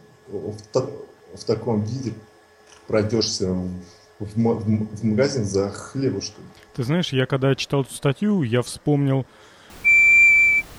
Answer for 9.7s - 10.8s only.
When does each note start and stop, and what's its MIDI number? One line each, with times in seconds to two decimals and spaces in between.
9.85 10.59 98